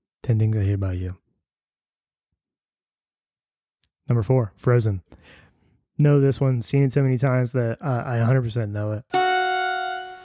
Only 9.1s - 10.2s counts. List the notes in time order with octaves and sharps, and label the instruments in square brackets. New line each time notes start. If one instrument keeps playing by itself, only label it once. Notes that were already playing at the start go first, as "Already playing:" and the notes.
[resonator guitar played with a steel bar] F#4 [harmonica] F5 F#5